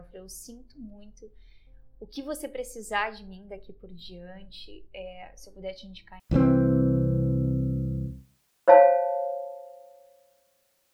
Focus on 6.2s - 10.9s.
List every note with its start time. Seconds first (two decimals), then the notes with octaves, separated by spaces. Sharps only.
6.31 C2 E3 F3 C4
8.68 C5 C#5 F5 A5